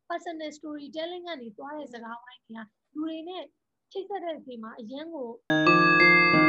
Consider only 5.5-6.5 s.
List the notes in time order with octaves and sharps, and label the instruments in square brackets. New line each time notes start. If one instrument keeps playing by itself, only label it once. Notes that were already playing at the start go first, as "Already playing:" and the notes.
Already playing: [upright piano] D#3 [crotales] G#6
[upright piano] F3 [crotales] D6
[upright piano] F3 [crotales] C7
[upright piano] D#3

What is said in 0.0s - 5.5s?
personal storytelling ကနေသွားတဲ့စကားဝိုင်းတွေက လူတွေနဲ့ချိတ်ဆက်တဲ့အချိန်မှာအရင်ကို